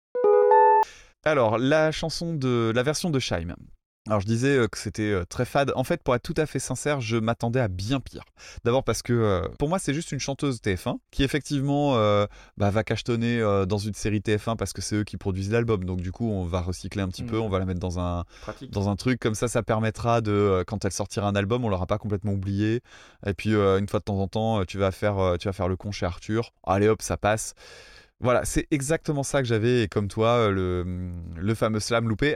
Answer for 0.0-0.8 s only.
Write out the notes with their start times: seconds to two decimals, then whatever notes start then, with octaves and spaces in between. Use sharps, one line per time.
0.15 B4
0.24 G#4
0.33 B4
0.42 G#4
0.51 A5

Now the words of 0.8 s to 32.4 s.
Alors la chanson de la version de Scheim. Alors je disais euh, que c'était euh, très fade. En fait, pour être tout à fait sincère, je m'attendais à bien pire. D'abord parce que euh, pour moi c'est juste une chanteuse TF1 qui effectivement euh, bah, va cachetonner euh, dans une série TF1 parce que c'est eux qui produisent l'album. Donc du coup on va recycler un petit peu, Mhm. on va la mettre dans un Pratique. dans un truc comme ça, ça permettra de quand elle sortira un album, on l'aura pas complètement oublié. Et puis une fois de temps en temps, tu vas faire tu vas faire le con chez Arthur. Allez hop, ça passe. Voilà, c'est exactement ça que j'avais et comme toi euh, le le fameux slam loupé.